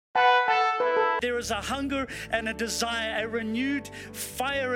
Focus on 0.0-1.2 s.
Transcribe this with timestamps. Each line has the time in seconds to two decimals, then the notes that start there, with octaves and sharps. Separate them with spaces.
0.15 B4 F#5 A5
0.48 A4 F#5 A5
0.80 E4 B4
0.97 A4